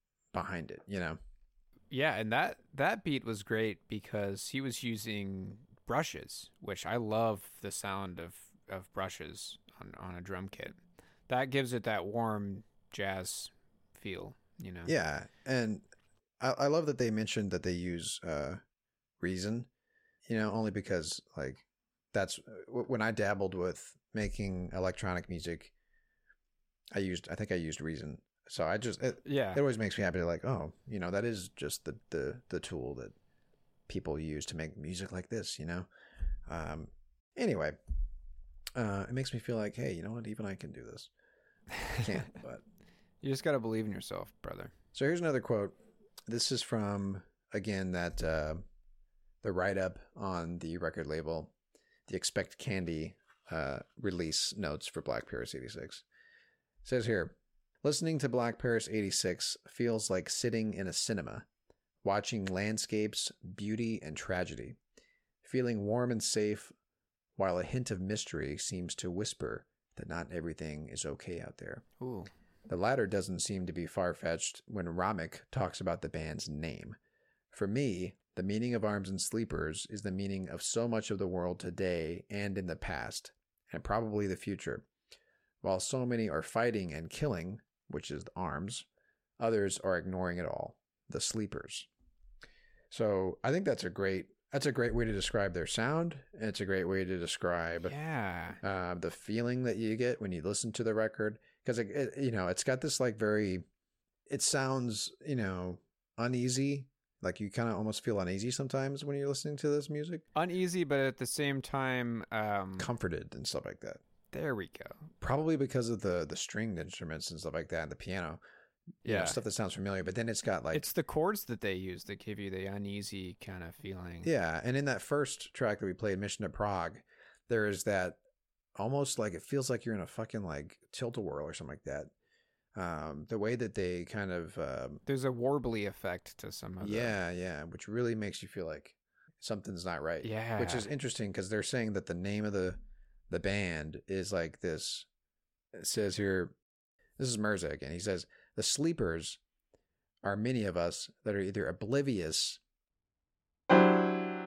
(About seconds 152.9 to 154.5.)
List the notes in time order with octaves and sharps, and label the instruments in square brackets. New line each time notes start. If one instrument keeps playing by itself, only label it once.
[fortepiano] F#3 D4 E4 G4 C5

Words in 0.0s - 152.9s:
behind it. You know. Yeah, and that that beat was great because he was using brushes, which I love the sound of of brushes on on a drum kit. That gives it that warm jazz feel, you know. Yeah, and I, I love that they mentioned that they use uh, Reason. You know, only because like that's when I dabbled with making electronic music. I used, I think I used Reason. So I just it, Yeah. it always makes me happy to like, oh, you know, that is just the the the tool that people use to make music like this. You know. Um. Anyway, uh, it makes me feel like, hey, you know what? Even I can do this. I can't, but. You just got to believe in yourself, brother. So here's another quote. This is from again that uh, the write up on the record label, the Expect Candy uh, release notes for Black Paris '86. says here, listening to Black Paris '86 feels like sitting in a cinema, watching landscapes, beauty, and tragedy, feeling warm and safe, while a hint of mystery seems to whisper that not everything is okay out there. Ooh. The latter doesn't seem to be far fetched when Ramic talks about the band's name. For me, the meaning of Arms and Sleepers is the meaning of so much of the world today and in the past, and probably the future. While so many are fighting and killing, which is the arms, others are ignoring it all, the sleepers. So I think that's a great that's a great way to describe their sound. and It's a great way to describe Yeah. uh, the feeling that you get when you listen to the record because it, it, you know it's got this like very it sounds you know uneasy like you kind of almost feel uneasy sometimes when you're listening to this music Uneasy, but at the same time, um, comforted and stuff like that there we go. probably because of the the stringed instruments and stuff like that and the piano you know, Yeah. stuff that sounds familiar but then it's got like it's the chords that they use that give you the uneasy kind of feeling. Yeah, and in that first track that we played, Mission to Prague, there is that almost like it feels like you're in a fucking like tilt a whirl or something like that. Um, the way that they kind of um, There's a warbly effect to some of yeah, yeah, which really makes you feel like something's not right. Yeah. which is interesting because they're saying that the name of the the band is like this. It says here, this is Mirza again. He says the sleepers are many of us that are either oblivious